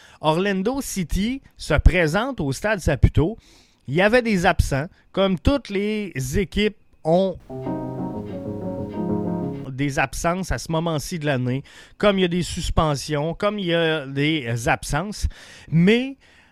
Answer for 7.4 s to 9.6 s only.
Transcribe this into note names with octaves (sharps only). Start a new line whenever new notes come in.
C3
F#3 C4 D#4
C3
F#3 C4 D#4
G#2
F#3 C#4
G#2
F#3 C#4
G#2
F3 G#3 D#4
G#2
F3 G#3 D#4
C#3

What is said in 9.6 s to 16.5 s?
des absences à ce moment-ci de l'année, comme il y a des suspensions, comme il y a des absences. Mais